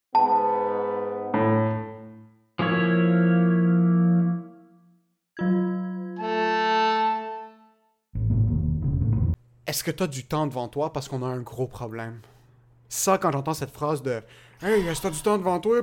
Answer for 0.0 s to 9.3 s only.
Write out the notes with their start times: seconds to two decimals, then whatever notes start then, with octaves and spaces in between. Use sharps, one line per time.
0.15 G#2 B3 A5
1.34 A2
2.59 F3 A#3 E4 C#5
5.37 F#3 F4 G#6
6.19 A3 A5
8.15 A1
8.30 G1 A2 C3 A#3
8.46 E1 D#2 A#3
8.82 E1 C#3
9.01 A1 A2 D3
9.17 E2 A#2 E3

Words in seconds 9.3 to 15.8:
Est-ce que t'as du temps devant toi? Parce qu'on a un gros problème? Ça, quand j'entends cette phrase de Hey, est-ce que t'as du temps devant toi?